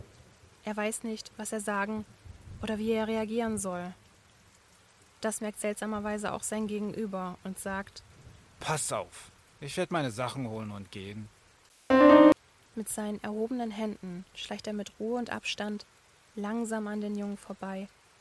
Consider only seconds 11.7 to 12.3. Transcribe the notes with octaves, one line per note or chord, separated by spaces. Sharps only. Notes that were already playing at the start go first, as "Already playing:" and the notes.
C4
D4
D#4